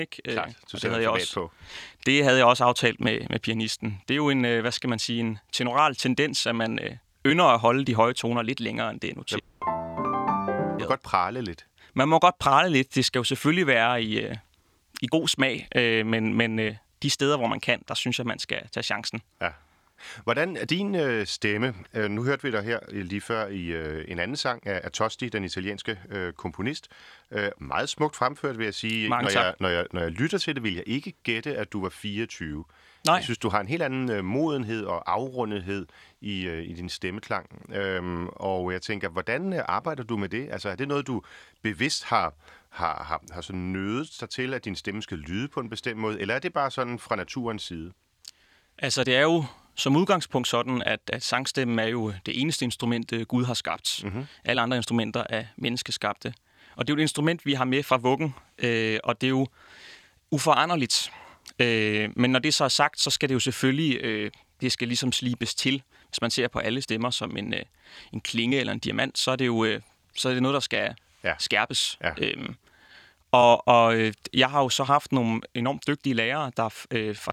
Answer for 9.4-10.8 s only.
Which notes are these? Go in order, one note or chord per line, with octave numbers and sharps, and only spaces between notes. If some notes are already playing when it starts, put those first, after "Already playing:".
C6
E2 E5 A5
C3 A3 D4 C6
D6
G5 C6
G2 A5 D6
G4 C5
E3 G3 D4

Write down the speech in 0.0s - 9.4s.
Ikke? Øh, Klart, det, havde jeg også, på. det havde jeg også aftalt med, med pianisten. Det er jo en, hvad skal man sige, en tenoral tendens, at man øh, ynder at holde de høje toner lidt længere, end det er noteret.